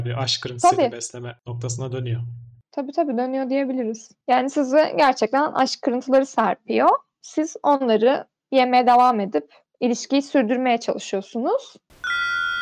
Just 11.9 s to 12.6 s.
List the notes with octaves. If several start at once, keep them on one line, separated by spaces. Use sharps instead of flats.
F6 F#6 B6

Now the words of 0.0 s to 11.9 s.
bir aşk kırıntısıyla besleme noktasına dönüyor. Tabii tabii dönüyor diyebiliriz. Yani size gerçekten aşk kırıntıları serpiyor. Siz onları yemeye devam edip ilişkiyi sürdürmeye çalışıyorsunuz.